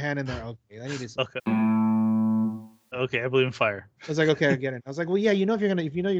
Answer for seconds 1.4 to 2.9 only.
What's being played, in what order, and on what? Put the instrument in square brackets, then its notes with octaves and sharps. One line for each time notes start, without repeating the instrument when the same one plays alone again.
[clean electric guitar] A2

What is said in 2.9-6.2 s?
okay, I believe in fire. I was like, okay, I get it. I was like, well, yeah, you know, if you're gonna if you know you're